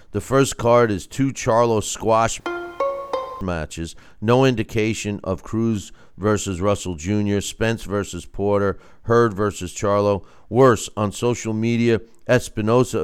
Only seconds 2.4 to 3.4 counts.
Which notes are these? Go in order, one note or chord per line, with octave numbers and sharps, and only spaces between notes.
F4
C#5
C5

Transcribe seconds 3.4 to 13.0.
matches, no indication of Cruz versus Russell Jr., Spence versus Porter, Hurd versus Charlo. Worse, on social media, Espinoza